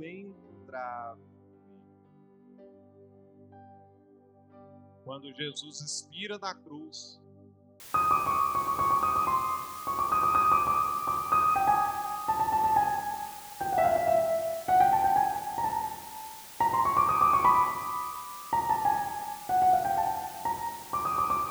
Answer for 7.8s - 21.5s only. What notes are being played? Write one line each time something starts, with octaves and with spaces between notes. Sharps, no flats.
D#6
D6
C#6
C#6
C#6
C#6
D6
D#6
D6
C6
C#6
D6
D#6
D6
D#6
D6
D6
D6
D#6
G5
G#5
A5
A5
A5
A5
G#5
G5
F#5
E5
F5
E5
E5
F#5
G5
A5
G5
G#5
A#5
A5
A#5
C6
C#6
D6
D#6
D6
C#6
B5
A#5
A5
G#5
F#5
F#5
F5
G5
A5
A#5
D6
D#6
D6
D6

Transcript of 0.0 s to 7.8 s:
entrave. Quando Jesus expira na cruz,